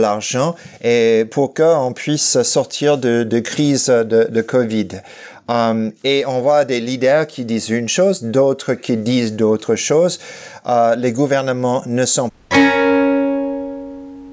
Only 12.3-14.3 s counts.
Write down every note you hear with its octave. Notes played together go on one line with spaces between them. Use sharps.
C#4 A#4 C#5 B5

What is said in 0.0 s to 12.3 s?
l'argent et pour qu'on puisse sortir de, crise de Covid. Um, et on voit des leaders qui disent une chose, d'autres qui disent d'autres choses. Uh, les gouvernements ne sont